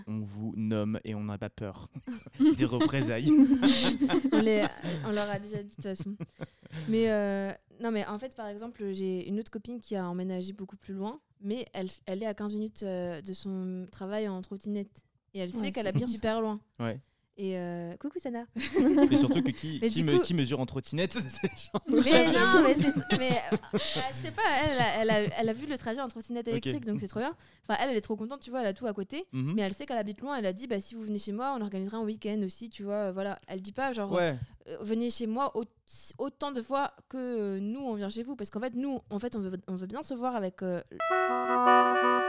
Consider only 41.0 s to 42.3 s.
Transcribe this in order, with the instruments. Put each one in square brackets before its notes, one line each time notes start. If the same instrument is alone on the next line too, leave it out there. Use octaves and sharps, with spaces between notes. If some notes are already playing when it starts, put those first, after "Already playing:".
Already playing: [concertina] E5
F#4
B3
B3
F#4 D5
F#4
D5
B3